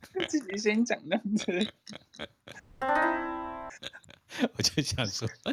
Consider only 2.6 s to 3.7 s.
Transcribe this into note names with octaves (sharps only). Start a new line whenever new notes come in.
C4
D4
D#4
E4